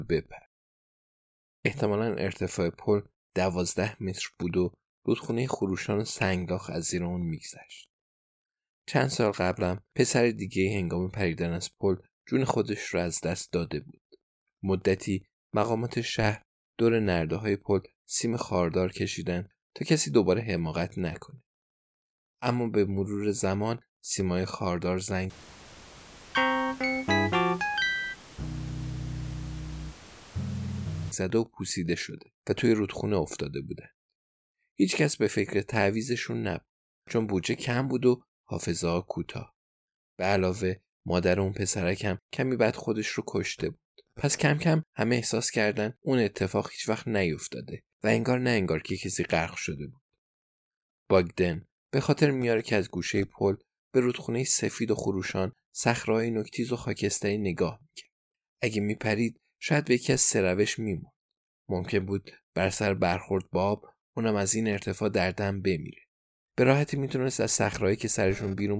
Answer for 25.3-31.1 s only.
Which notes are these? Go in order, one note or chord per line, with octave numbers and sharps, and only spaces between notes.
C4 A#5 C#6 G6
C4 C#7
G2 E4 G#4 G#5 B6
F3 F#4 A5 D6
G#5
G6 B6
B1 B2 D#3
F#2 C3 F#3 G#3
A1 F#2 D#3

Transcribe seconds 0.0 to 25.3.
بپر. احتمالا ارتفاع پل دوازده متر بود و رودخونه خروشان سنگلاخ از زیر اون میگذشت. چند سال قبلم پسر دیگه هنگام پریدن از پل جون خودش رو از دست داده بود. مدتی مقامات شهر دور نرده های پل سیم خاردار کشیدن تا کسی دوباره حماقت نکنه. اما به مرور زمان سیمای خاردار زنگ